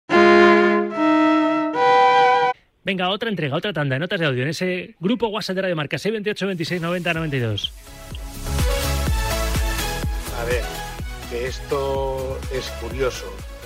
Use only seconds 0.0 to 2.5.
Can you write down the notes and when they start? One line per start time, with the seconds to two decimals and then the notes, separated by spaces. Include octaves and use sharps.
0.11 G#3 F4
0.93 D#4 E5
1.76 B4 G5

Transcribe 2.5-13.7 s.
Venga, otra entrega, otra tanda de notas de audio en ese grupo WhatsApp de Radio Marca 628 26 90 92. A ver, que esto es curioso